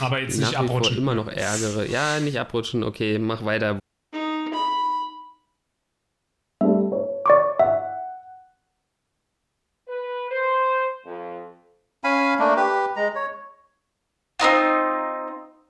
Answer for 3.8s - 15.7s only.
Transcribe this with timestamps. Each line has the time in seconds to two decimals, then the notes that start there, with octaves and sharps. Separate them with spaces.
4.13 D#4
4.54 B5
6.61 G3 A3 A4 E5
6.92 C#5
7.26 D5 C#6 D6
7.59 E5 F#5
9.88 B4
10.30 C5
11.05 F2
12.04 C#4 F5 G#5 B5
12.39 A3 A#3 D4
12.56 G4 B4
12.96 G#3 A#5
13.15 C#5
14.39 C4 C#4 D#4 F4